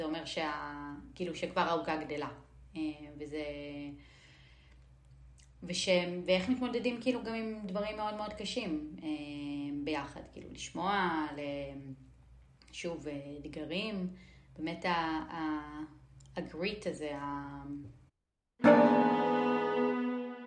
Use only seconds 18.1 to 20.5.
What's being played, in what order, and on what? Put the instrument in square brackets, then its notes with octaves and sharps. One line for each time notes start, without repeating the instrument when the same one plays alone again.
[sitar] E2 G#2 [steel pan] A#3 D4 D5 [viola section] B3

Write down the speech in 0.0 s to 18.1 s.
אומר שה... כאילו שכבר העוגה גדלה. אה, וזה... וש... ואיך מתמודדים כאילו גם עם דברים מאוד מאוד קשים אה, ביחד, כאילו לשמוע, ל... שוב, אתגרים, באמת הגריט הזה,